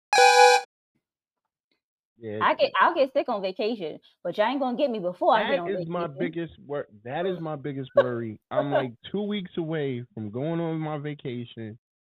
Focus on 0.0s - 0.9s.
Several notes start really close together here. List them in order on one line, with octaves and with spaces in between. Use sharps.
G#5 G5 B4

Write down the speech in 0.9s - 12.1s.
Yeah, I get I'll get sick on vacation, but y'all ain't gonna get me before I get that on is vacation. my biggest wor That is my biggest worry. I'm like two weeks away from going on my vacation,